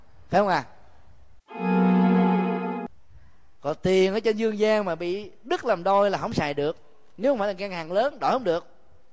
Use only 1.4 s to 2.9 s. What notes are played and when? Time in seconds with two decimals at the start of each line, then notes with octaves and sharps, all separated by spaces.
1.51 F#3 A#3 B3 F4 G#4 A4